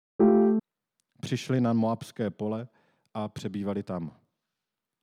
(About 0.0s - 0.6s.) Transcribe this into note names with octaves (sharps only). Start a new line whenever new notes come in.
A3 F4 G4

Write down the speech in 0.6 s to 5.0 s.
Přišli na Moabské pole a přebývali tam.